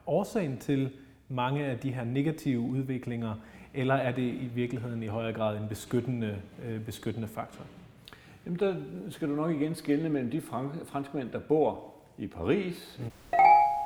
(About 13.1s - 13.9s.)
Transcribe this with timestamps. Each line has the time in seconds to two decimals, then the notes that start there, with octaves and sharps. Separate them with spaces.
13.33 F5
13.39 G5
13.45 G#5